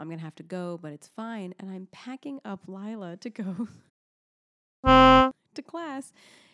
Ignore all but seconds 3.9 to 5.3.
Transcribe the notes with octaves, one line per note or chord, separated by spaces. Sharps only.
F1 C4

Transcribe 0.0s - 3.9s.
I'm gonna have to go, but it's fine. And I'm packing up Lila to go